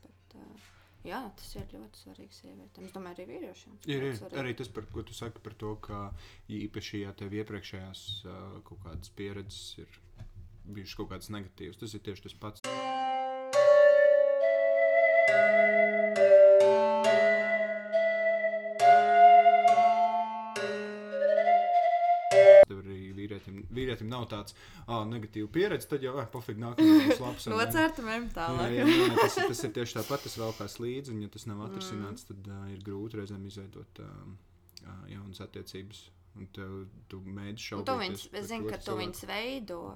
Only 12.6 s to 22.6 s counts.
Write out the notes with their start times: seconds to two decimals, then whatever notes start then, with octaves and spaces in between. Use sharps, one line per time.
12.64 C4
13.52 C#4 D5
14.40 E5
15.28 G#3
16.16 G3
16.60 A3
17.04 G#3 E5
17.92 E5
18.79 G#3 F5
19.68 A3
20.56 G#3
21.11 C#5
21.19 D5
21.27 D#5
21.35 E5
21.44 F5
21.73 F5
21.81 E5
21.89 F5
22.02 F5
22.31 G3 E5
22.45 D#5